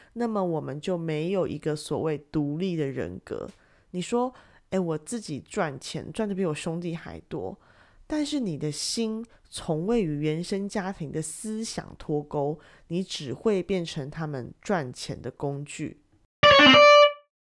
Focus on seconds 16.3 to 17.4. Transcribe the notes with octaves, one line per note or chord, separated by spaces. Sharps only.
D5
C#5
D4
C4
D5